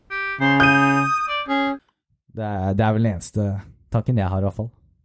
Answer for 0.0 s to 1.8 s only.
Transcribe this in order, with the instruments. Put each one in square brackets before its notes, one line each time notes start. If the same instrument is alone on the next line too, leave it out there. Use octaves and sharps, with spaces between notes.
[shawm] G4
[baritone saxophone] C#3 [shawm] C5
[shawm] D#6 [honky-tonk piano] G6 D#7
[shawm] D5
[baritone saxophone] C#4 [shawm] G#4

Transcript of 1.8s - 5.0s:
Det er, det er vel den eneste tanken jeg har, i hvert fall.